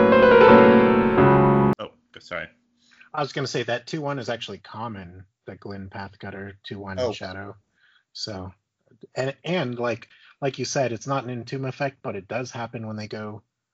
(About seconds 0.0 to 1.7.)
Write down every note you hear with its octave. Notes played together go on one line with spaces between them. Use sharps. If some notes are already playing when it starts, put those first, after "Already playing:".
Already playing: A2 F#3 A#3 C#4 B4 C#5
C5
B4
A#4
A4 B4
A2 F#3 A#3 C#4
C#2 C#3 F#3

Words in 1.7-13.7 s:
oh, sorry. I was going to say that two one is actually common. The Glyn Pathcutter two one Oh. shadow. So, and and like like you said, it's not an entomb effect, but it does happen when they go